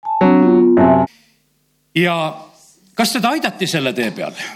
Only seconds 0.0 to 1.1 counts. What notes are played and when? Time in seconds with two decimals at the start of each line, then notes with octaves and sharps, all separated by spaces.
0.03 G#5 A5
0.21 F#3 C4 D4
0.40 B3 F4
0.77 F#2 C3 E5 G#5 A5